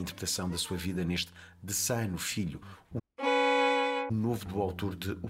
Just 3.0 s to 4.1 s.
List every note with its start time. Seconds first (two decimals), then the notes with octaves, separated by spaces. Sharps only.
3.20 C#4 B4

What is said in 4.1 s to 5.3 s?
novo do autor de O